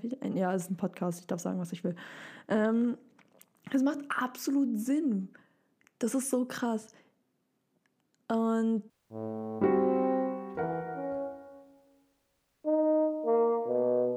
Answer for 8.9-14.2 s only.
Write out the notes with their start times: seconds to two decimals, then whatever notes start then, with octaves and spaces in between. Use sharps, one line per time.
9.12 A2
9.61 G3 C4 F#4
10.57 E3 A#4 F#5
10.95 C#4
12.66 D#4
13.26 A#3
13.67 B2